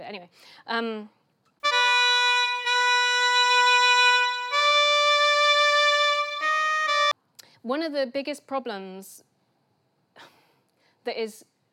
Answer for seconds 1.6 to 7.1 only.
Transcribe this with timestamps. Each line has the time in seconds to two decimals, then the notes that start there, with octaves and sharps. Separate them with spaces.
1.64 D5
1.72 B4
2.66 B4
4.53 D5
6.42 D#5
6.88 D5